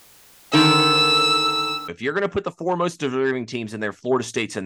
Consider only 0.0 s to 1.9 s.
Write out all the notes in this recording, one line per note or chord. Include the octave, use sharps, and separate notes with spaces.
D3 D#3 E6